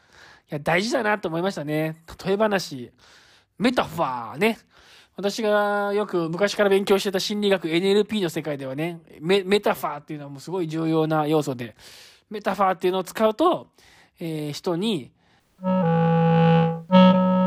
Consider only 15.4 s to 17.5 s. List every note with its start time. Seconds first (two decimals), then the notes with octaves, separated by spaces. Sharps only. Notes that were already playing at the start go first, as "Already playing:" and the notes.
15.61 F#3
15.82 E3
16.92 F#3
17.13 F#3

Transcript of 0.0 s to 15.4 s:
いや、大事だなと思いましたね。例え話。メタファーね。私がよく昔から勉強してた心理学 NLP の世界ではね、メタファーっていうのはもうすごい重要な要素で、メタファーっていうのを使うと、えー、人に、